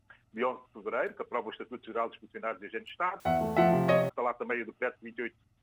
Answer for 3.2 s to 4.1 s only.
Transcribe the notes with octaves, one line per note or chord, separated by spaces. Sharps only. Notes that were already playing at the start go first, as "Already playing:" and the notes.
E2 E5 F#5
A3
F3 E5 F#5
C3
C#5 D#5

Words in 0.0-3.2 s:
de 11 de fevereiro, que aprova o Estatuto Geral dos Funcionários e Agentes de Estado.